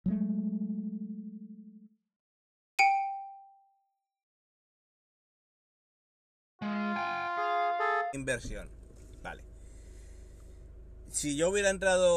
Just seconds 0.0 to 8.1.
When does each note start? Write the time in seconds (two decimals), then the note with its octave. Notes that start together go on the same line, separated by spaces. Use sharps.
0.06 F#3 G#3 A3
2.79 G5 C#7 D#7
6.62 G#3 F4
6.96 G5 G#5
7.37 G#4 F5
7.79 G#4 A4